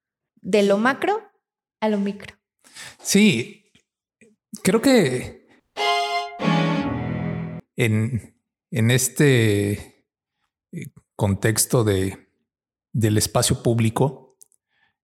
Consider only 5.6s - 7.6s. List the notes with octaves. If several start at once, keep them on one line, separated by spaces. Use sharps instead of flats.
G#4 F5 C6
E3 G3 G#3 A#3 C#4 D4
E2 G#2 B2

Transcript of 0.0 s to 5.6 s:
de lo macro a lo micro. Sí, creo que